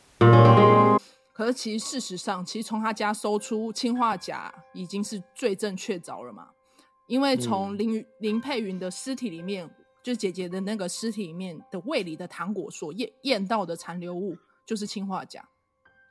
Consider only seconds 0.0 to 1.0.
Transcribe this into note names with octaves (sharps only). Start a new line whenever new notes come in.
A#2
C#4
C4
G#3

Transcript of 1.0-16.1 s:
可是其实事实上，其实从他家搜出氰化钾已经是罪证确凿了嘛，因为从林、嗯、林佩云的尸体里面。就是姐姐的那个尸体里面的胃里的糖果所验验到的残留物，就是氰化钾。